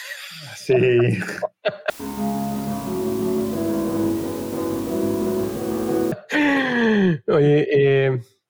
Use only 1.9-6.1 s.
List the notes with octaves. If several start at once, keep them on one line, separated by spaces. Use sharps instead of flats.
C#2
C#3 G#3
C#2
C#3 G#3
A1
A2 F#3 A3
A1
A2 F#3 A3
G#1
G#2 E3 B3 E4
G#1
G#2 E3 B3 E4
F#1
F#2 E3 B3
F#1
F#2 E3 B3
A1
G#2 F#3 B3 E4
A1
G#2 F#3 B3 E4
B1
A2 E3 B3 F#4
B1
A2 E3 B3 F#4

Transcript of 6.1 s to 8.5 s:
Oye, eh,